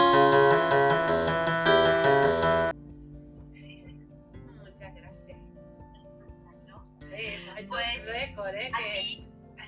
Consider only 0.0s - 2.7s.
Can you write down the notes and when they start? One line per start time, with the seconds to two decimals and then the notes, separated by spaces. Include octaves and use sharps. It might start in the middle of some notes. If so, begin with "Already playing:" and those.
Already playing: C#4 F4
0.13 C#3
0.32 C#3
0.51 E3
0.71 C#3
0.90 E3
1.08 E2
1.28 E3
1.47 E3
1.66 E2 E4 G4
1.86 E3
2.04 C#3
2.23 E2
2.43 E3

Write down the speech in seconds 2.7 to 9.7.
Sí. sí, sí. Muchas gracias. ¿No? Eh, has hecho Pues, un récord, ¿eh? A Que- ti, un